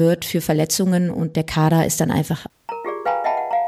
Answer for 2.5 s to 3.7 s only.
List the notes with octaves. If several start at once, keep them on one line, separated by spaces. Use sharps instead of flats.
A#4 A#5
F4 G4 G#4 D5
B4 F5 G5 G#5 A#5 B5
D#5 E5 F#5 G5 A5 B5
F#5
F5 A#5